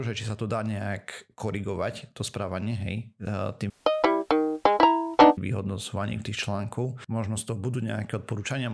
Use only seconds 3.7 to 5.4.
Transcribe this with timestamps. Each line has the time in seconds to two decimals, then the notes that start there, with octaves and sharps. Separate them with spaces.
3.86 D#5
4.04 G3 E4
4.31 D#3
4.65 G#3
4.80 E4 A#5
5.19 B3 D4 D#4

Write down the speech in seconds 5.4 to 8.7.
vyhodnocovaním tých článkov. Možno z toho budú nejaké odporúčania,